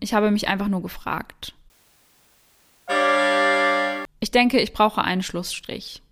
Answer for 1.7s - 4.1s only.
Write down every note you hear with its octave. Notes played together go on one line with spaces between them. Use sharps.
G3 D4 G4 C#5 D5 F5